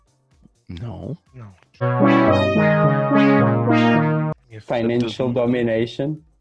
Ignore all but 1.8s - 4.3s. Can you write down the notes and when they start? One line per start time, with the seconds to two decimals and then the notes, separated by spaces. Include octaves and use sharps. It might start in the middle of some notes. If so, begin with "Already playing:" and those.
Already playing: B2 C#5
2.00 G3 C#4 E4
2.27 G2 D#5
2.55 D#3 G#3
2.83 C#3
3.11 G#3 C#4
3.39 A#2
3.66 A#3 D#4
3.95 D#3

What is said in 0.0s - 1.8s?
Não. Não.